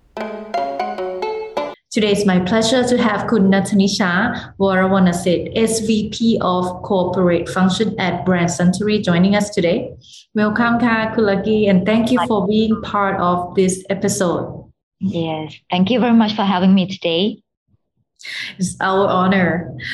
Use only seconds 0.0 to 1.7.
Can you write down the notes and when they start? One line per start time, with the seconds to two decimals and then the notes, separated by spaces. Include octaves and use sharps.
0.17 G#3 A3
0.54 C#3 F5
0.79 G#3 F#5
0.98 F#3
1.22 A4
1.57 D3 D4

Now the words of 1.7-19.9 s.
Today it's my pleasure to have Kun Natanisha Varawanasit, SVP of Corporate Function at Brand Suntory, joining us today. Welcome, Ka Kulaki, and thank you for being part of this episode. Yes, thank you very much for having me today. It's our honor.